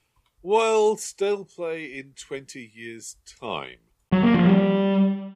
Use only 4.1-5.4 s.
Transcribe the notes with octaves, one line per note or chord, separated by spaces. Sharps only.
F#3
A#3
F3
G3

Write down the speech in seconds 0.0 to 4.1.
Well, still play in 20 years' time.